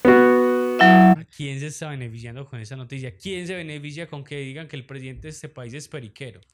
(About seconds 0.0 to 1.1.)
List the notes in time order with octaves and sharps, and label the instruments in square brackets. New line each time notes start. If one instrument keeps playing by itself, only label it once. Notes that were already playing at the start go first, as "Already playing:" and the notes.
[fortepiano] B3 F#4
[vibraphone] F#3 E4 E5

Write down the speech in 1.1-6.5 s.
¿A quién se está beneficiando con esa noticia? ¿Quién se beneficia con que digan que el presidente de este país es periquero?